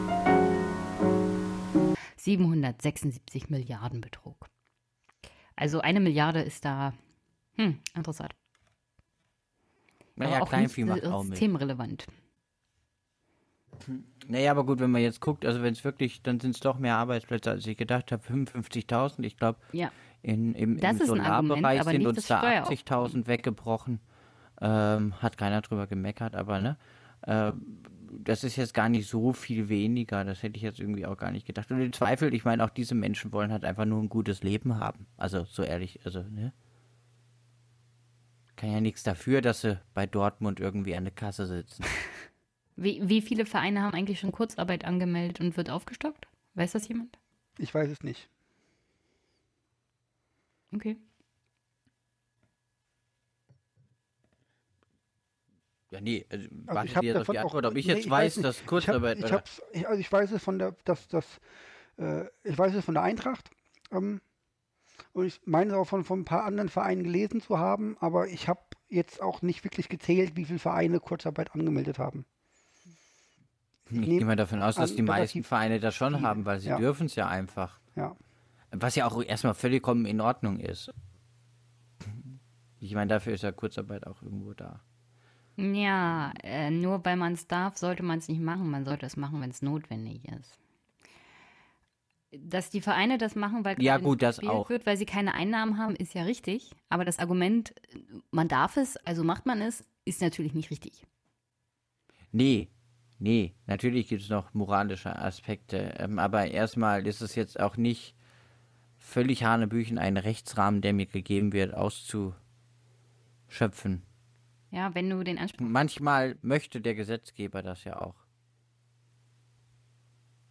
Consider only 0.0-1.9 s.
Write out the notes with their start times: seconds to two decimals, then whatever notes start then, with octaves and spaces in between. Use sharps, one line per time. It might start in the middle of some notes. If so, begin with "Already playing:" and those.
Already playing: G#2 F#3
0.08 F5
0.26 F#2 F3 G#3 F#4 F#5
1.00 G#2 F#3
1.75 D#3 F#3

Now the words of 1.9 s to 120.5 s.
776 Milliarden betrug. Also eine Milliarde ist da hm, interessant. Naja, Aber auch Kleinvieh macht auch mit. systemrelevant. Naja, aber gut, wenn man jetzt guckt, also wenn es wirklich, dann sind es doch mehr Arbeitsplätze, als ich gedacht habe, 55.000. Ich glaube, Ja. in, im, Das im Solarbereich sind uns da Steueraufkommen. 80.000 weggebrochen. Ähm, hat keiner drüber gemeckert, aber ne, äh, das ist jetzt gar nicht so viel weniger. Das hätte ich jetzt irgendwie auch gar nicht gedacht. Und im Zweifel, ich meine, auch diese Menschen wollen halt einfach nur ein gutes Leben haben. Also so ehrlich, also ne. Kann ja nichts dafür, dass sie bei Dortmund irgendwie an der Kasse sitzen. Wie, wie viele Vereine haben eigentlich schon Kurzarbeit angemeldet und wird aufgestockt? Weiß das jemand? Ich weiß es nicht. Okay. Ja, nee, also, Also ich habe davon auch, Antwort, ob ich nee, jetzt weiß, nicht. dass Kurzarbeit Ich, hab, ich, ich, also ich weiß es von der, dass das, äh, ich weiß es von der Eintracht. Ähm, und ich meine es auch von, von ein paar anderen Vereinen gelesen zu haben, aber ich habe jetzt auch nicht wirklich gezählt, wie viele Vereine Kurzarbeit angemeldet haben. Ich gehe mal davon aus, dass die meisten Vereine das schon viele, haben, weil sie ja. dürfen es ja einfach. Ja. Was ja auch erstmal völlig in Ordnung ist. Ich meine, dafür ist ja Kurzarbeit auch irgendwo da. Ja, äh, nur weil man es darf, sollte man es nicht machen. Man sollte es machen, wenn es notwendig ist. Dass die Vereine das machen, weil Ja, gut, das auch. wird, weil sie keine Einnahmen haben, ist ja richtig. Aber das Argument, man darf es, also macht man es, ist natürlich nicht richtig. Nee, nee, natürlich gibt es noch moralische Aspekte, ähm, aber erstmal ist es jetzt auch nicht völlig Hanebüchen ein Rechtsrahmen, der mir gegeben wird, auszuschöpfen. Ja, wenn du den Anspruch Manchmal möchte der Gesetzgeber das ja auch.